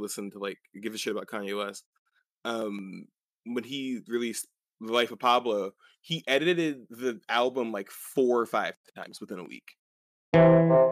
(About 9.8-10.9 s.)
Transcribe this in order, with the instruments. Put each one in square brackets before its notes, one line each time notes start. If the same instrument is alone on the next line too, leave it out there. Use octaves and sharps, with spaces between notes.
[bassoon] C3 [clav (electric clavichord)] E3
[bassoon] C3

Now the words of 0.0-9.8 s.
listen to like give a shit about Kanye West. Um, when he released The Life of Pablo, he edited the album like four or five times within a week.